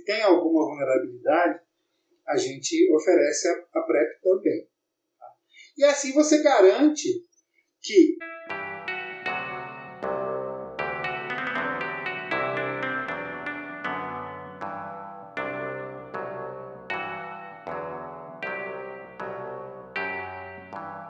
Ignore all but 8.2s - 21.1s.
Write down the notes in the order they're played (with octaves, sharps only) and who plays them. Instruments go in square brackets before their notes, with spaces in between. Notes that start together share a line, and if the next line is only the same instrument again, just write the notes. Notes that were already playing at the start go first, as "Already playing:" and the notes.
Already playing: [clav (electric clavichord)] E4
G2 E3 G4
F#4
D2 C3 F#3 F#4
C2 C3 F#3
D2 C3 E3 G4
F#4
B3
C4
B3
E2 D3 F#3 C4
G4
F#4
C2 C3 E3 E4
D4
C4
E2 B2 F#3 D4
D4
F#2 D3 F#3 B3
G2 E3
C2 C3 F#3 D4
C2 B2 F#3
G2 E3 F#4
E2 D3 F#3
C2 C3 F#3 G4
C2 B2 F#3
F#2 F#3 G4
G2 E3